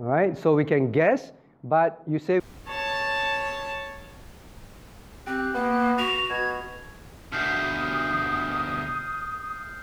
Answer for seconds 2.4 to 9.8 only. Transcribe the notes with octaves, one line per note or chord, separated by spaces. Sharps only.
C#5 A5
C4 G4 F#6
A#3 B3
F#4 F7
B2 G#6
D2 B2 D#6 F6 G6 C7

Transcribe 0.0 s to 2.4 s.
right, so we can guess, but you say,